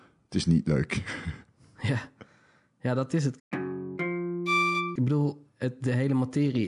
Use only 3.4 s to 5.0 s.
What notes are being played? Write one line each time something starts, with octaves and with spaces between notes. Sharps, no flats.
F#2 C#3
F3
D6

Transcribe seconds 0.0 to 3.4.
Het is niet leuk. Ja, ja dat is het.